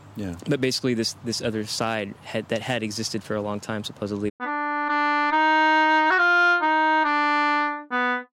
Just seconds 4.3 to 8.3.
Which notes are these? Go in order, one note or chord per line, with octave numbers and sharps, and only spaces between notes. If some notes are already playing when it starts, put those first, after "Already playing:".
B3
D4
D4
D#4
F#4
F4
D#4
D4
B3